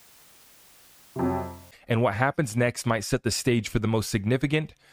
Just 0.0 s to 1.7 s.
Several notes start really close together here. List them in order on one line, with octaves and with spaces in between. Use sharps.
C3 F2 F#3